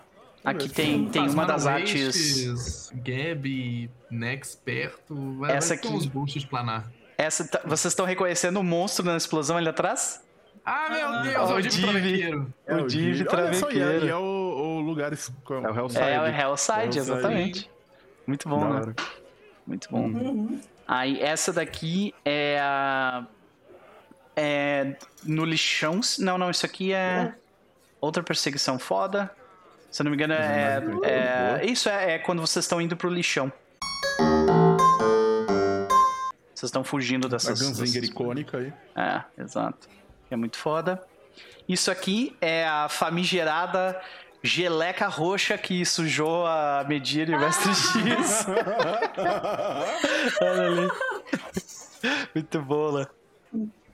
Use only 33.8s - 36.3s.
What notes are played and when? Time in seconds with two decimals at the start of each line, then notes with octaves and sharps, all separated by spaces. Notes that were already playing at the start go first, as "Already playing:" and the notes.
33.82 C#6
34.03 C#5
34.19 D#2
34.48 A1
34.79 C5
35.00 A2
35.48 G2
35.90 C5